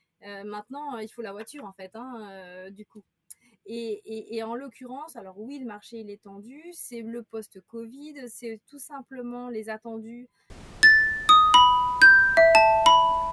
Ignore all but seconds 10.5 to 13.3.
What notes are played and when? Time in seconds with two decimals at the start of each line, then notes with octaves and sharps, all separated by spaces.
10.83 A6
11.29 D#6
11.54 B5
12.02 G6
12.37 E5
12.55 A5
12.86 B5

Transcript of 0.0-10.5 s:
Euh, maintenant, il faut la voiture, en fait, hein, euh, du coup. Et, et, en l'occurrence, alors oui, le marché il est tendu, c'est le post-Covid, c'est tout simplement les attendus